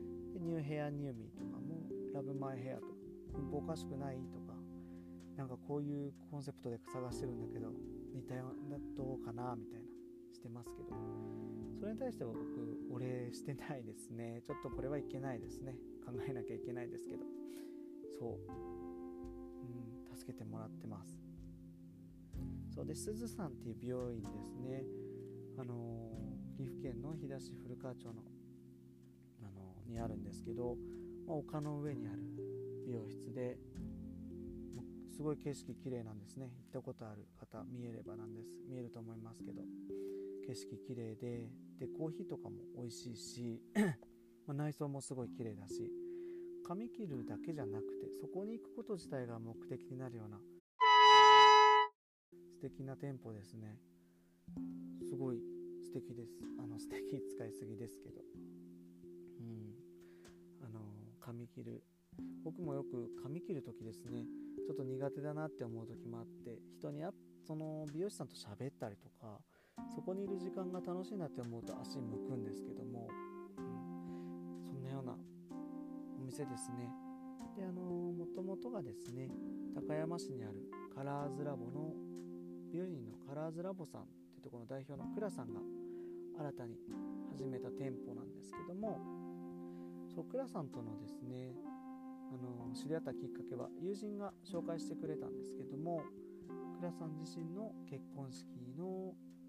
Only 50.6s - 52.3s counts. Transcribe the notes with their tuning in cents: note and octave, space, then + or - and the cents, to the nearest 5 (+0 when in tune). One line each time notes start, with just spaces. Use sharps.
G#4 +45 B5 +0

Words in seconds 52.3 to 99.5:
素敵な店舗ですね。すごい素敵です。あの素敵使いすぎですけど。うん。あの髪切る。僕もよく髪切る時ですね。ちょっと苦手だなって思う時もあって人にあその美容師さんと喋ったりとかそこにいる時間が楽しいなって思うと足向くんですけども、うん、そんなようなお店ですね。であのもともとがですね高山市にあるカラーズラボの美容院のカラーズラボさんところの代表の倉さんが新たに始めた店舗なんですけどもそう倉さんとのですねあの知り合ったきっかけは友人が紹介してくれたんですけども倉さん自身の結婚式の